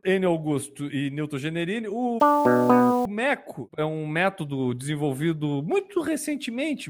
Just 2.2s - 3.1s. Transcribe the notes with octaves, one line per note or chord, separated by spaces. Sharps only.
D4
B2
B3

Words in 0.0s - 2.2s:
N. Augusto e Newton Generini, o